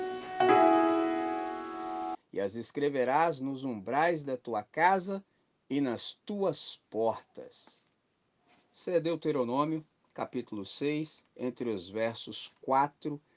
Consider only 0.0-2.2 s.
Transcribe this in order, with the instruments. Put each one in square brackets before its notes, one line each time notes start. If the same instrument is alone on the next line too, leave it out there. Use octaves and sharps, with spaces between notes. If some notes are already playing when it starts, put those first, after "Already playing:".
Already playing: [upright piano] F#4
F#4
E4 G#4